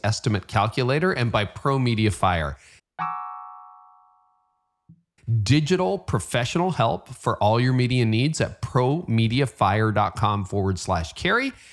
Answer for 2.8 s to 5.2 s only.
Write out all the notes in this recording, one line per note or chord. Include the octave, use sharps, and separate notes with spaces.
F#5 G#5 A#5 C#6 D6 E6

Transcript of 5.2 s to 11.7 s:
digital professional help for all your media needs at promediafire.com forward slash Carey